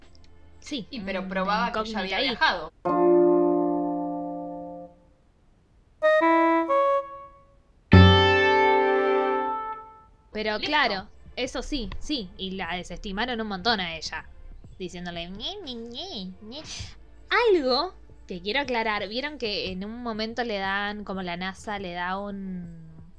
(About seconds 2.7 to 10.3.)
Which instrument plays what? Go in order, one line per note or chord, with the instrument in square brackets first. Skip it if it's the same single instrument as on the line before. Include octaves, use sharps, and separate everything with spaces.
[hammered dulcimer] F3 D4
[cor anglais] D#5
E4
C#5
[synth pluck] F#2 [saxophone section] C4 D4 G4 [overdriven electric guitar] A4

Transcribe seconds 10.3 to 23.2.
Pero claro, eso sí, sí. Y la desestimaron un montón a ella. Diciéndole. Algo que quiero aclarar. Vieron que en un momento le dan, como la NASA le da un.